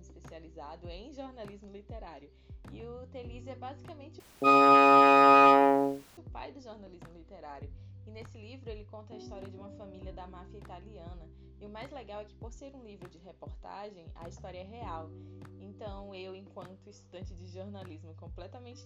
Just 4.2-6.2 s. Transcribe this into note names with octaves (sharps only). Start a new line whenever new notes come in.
C#3 D#6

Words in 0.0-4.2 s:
especializado em jornalismo literário. E o Telise é basicamente